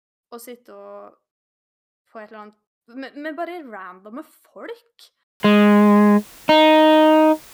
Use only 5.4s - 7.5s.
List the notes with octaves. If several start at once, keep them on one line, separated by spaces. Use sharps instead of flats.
G#3
D#4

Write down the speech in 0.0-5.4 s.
å sitte og på et eller annet med, med bare randomme folk,